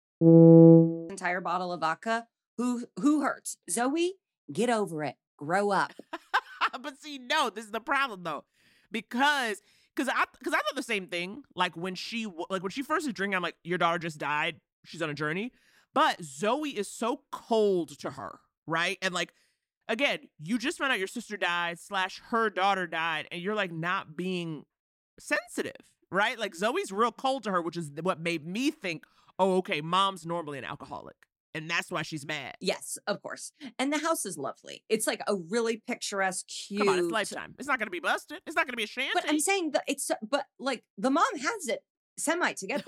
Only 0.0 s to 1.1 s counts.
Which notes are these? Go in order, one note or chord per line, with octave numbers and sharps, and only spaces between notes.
E3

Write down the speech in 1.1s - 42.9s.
entire bottle of vodka, who who hurts? Zoe, get over it. Grow up. but see, no, this is the problem though, because because I because I thought the same thing. Like when she like when she first is drinking, I'm like, your daughter just died. She's on a journey, but Zoe is so cold to her, right? And like again, you just found out your sister died slash her daughter died, and you're like not being sensitive, right? Like Zoe's real cold to her, which is what made me think, oh, okay, mom's normally an alcoholic, and that's why she's mad. Yes, of course. And the house is lovely. It's like a really picturesque, cute. Come on, it's lifetime. It's not going to be busted. It's not going to be a shanty. But I'm saying that it's but like the mom has it semi together.